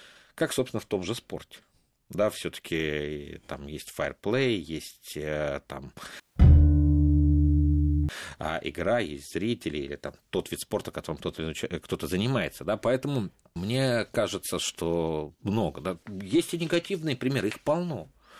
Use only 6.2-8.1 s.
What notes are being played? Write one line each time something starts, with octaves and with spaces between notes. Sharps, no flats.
D#2 D3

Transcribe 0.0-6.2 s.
Как, собственно, в том же спорте. Да, все-таки там есть фаерплей, есть э, там